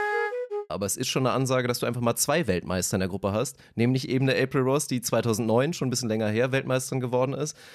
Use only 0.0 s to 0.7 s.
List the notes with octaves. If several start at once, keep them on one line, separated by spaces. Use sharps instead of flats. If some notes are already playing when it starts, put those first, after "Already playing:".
Already playing: G#4
A#4
B4
G#4